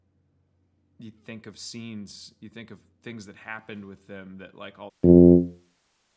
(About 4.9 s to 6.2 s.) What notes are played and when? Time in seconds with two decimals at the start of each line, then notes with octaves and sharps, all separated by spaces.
5.04 F2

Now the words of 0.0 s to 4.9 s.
you think of scenes, you think of things that happened with them that like all